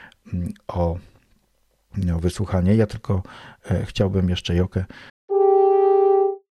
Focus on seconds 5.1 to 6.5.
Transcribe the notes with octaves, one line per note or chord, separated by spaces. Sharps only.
G4 G#4